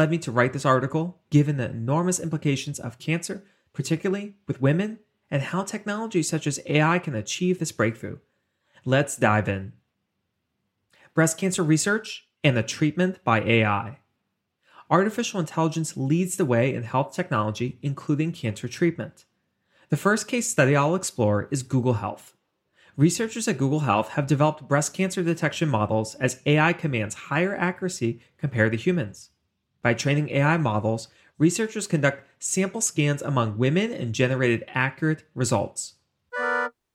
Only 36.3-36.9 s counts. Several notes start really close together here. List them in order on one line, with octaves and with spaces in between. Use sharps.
B4 D5 B3 A#4